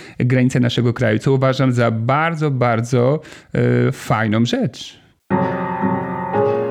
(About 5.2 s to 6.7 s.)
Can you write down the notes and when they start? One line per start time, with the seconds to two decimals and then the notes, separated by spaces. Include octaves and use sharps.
5.30 F2 C3 F#3
5.82 F2 C3 F#3
6.33 A#2 G#3 C#4 G#4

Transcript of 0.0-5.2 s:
granice naszego kraju, co uważam za bardzo, bardzo y, fajną rzecz,